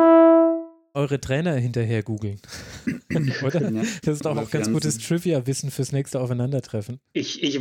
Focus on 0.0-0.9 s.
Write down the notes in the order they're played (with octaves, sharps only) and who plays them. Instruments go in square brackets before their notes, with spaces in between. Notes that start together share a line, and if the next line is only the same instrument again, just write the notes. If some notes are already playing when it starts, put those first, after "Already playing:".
Already playing: [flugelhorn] E4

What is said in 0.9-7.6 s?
eure Trainer hinterher googeln. Oder? Ja. Das ist doch auch ganz gutes Trivia-Wissen fürs nächste Aufeinandertreffen. Ich, ich